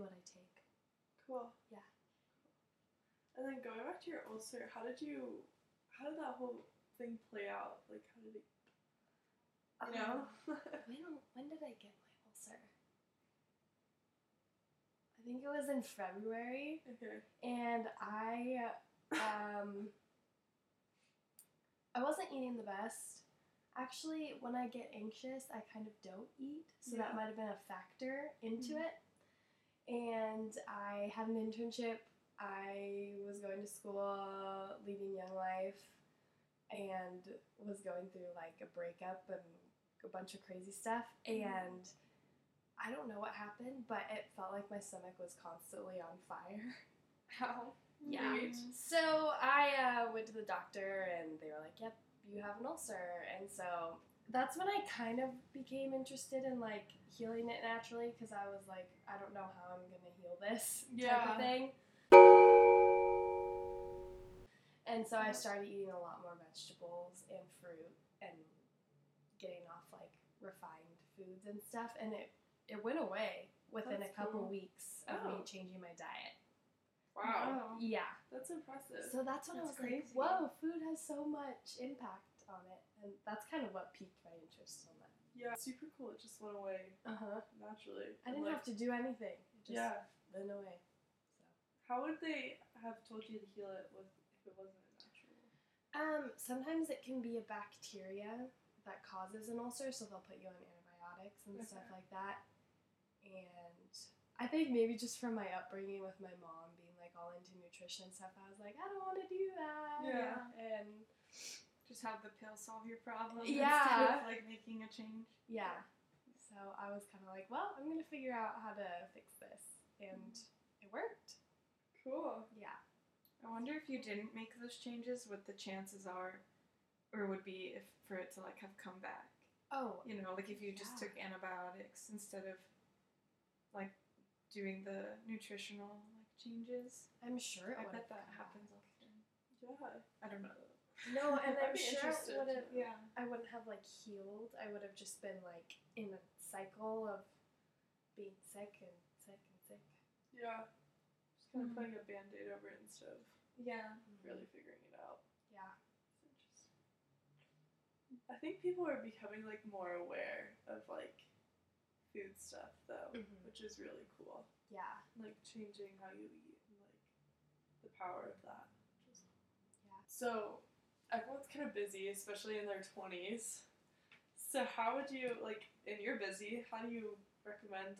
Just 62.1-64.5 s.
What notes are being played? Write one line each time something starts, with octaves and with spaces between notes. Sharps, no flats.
F#4 A#4 C#5 G#5 A#5 D7